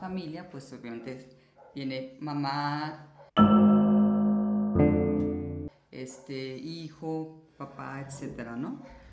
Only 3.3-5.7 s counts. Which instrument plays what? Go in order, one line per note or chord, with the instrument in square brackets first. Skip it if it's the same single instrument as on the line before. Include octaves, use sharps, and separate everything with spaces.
[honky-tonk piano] G#1 E6 F#7
[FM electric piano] F2 D3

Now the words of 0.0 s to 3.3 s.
familia, pues obviamente viene mamá,